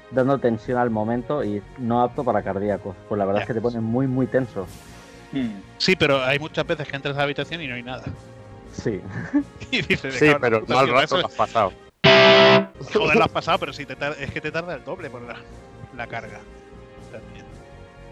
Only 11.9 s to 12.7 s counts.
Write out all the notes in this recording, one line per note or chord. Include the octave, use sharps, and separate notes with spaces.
G3 E4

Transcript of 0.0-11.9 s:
dando tensión al momento y no apto para cardíacos. Pues la verdad Ya. es que te pone muy, muy tenso. Mm. Sí, pero hay muchas veces que entras a la habitación y no hay nada. Sí, Y dices, Sí, "Cabrón, pero mal tío, rato eso lo has pasado.